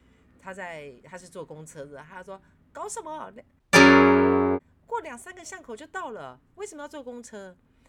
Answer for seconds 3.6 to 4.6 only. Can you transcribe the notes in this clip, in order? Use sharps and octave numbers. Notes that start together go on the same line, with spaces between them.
F#2 F#3 E4 G#4 A#4 D5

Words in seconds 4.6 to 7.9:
过两三个巷口就到了，为什么要坐公车？